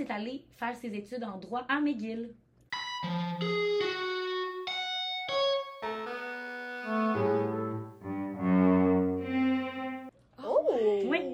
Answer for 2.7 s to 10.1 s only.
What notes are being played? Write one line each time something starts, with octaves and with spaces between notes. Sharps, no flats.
B5
F3
G#4
F#4
F#5
C#5
A3 A#5
B3
A3
A2 G3 G4 G#4
A4
G2
F#2
C4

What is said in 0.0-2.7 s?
C'est allée faire ses études en droit à McGill.